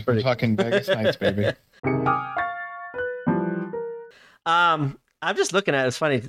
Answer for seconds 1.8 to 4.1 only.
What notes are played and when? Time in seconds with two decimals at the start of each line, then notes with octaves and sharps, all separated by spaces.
1.83 F#1 C3 D#3 G#4 C#7
2.06 G5 G#5 D6 D#6 F6
2.37 F5 C#6 A6
2.94 B4 F#6
3.27 E3 F3 G3
3.73 A#4